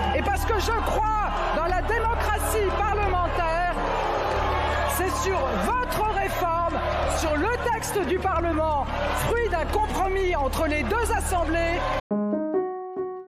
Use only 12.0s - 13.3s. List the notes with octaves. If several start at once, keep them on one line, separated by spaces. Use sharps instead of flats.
G#3
D#4
F#4
F#4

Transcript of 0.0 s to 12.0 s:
et parce que je crois dans la démocratie parlementaire, c'est sur votre réforme, sur le texte du Parlement, fruit d'un compromis entre les deux assemblées,